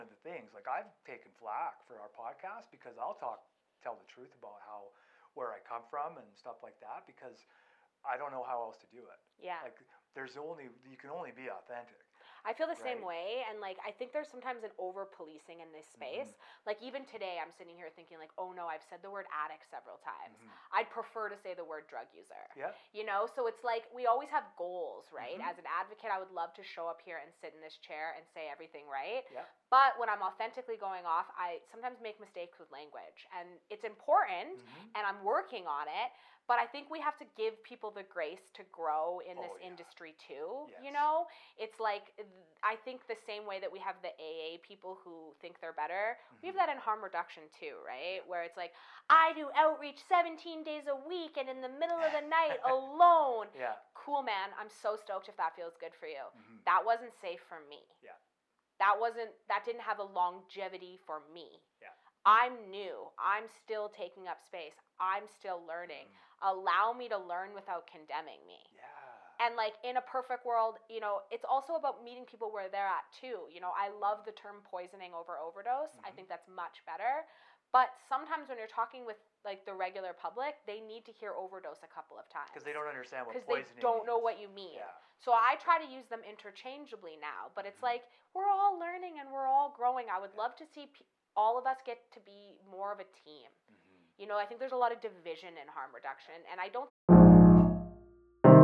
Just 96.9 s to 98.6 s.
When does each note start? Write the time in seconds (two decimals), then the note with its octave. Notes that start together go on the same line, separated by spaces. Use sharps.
97.09 A#1 G#2 F3
98.44 C3 D#3 G3 C4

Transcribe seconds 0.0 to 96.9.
of the things. Like I've taken flack for our podcast because I'll talk, tell the truth about how where I come from and stuff like that because I don't know how else to do it. Yeah. Like there's only you can only be authentic. I feel the same way, and like I think there's sometimes an over policing in this Mm-hmm. space. Like even today, I'm sitting here thinking like, oh no, I've said the word addict several times. Mhm. I'd prefer to say the word drug user. Yeah. You know, so it's like we always have goals, right? Mhm. As an advocate, I would love to show up here and sit in this chair and say everything right. Yeah. But when I'm authentically going off, I sometimes make mistakes with language, and it's important, Mhm. and I'm working on it. But I think we have to give people the grace to grow in this Oh, yeah. industry too. You know, it's like I think the same way that we have the AA people who think they're better, we have Mhm. that in harm reduction too, right? Where it's like I do outreach 17 days a week and in the middle of the night alone. Yeah. Cool, man. I'm so stoked if that feels good for you. Mhm. That wasn't safe for me. Yeah. That wasn't that didn't have a longevity for me. Yeah. I'm new. I'm still taking up space. I'm still learning. Mhm. Allow me to learn without condemning me. Yeah. And like in a perfect world, you know, it's also about meeting people where they're at too. You know, I love the term poisoning over overdose. I Mhm. think that's much better. But sometimes when you're talking with like the regular public, they need to hear overdose a couple of times. Because they don't understand what because poisoning they don't know what you mean. Yeah. So I try to use them interchangeably now, but it's Mhm. like we're all learning and we're all growing. I would love to see all of us get to be more of a team. Mhm. You know, I think there's a lot of division in harm reduction, and I don't